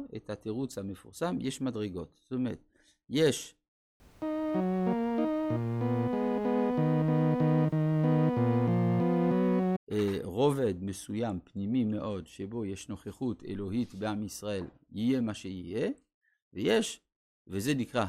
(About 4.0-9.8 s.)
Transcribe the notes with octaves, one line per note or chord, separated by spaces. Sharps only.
D#4
F#3
A#3
D#4
A#2
B3
G#3
B3
D#3
B3
D#3
D#3
B3
A#2
F3
B3
F#3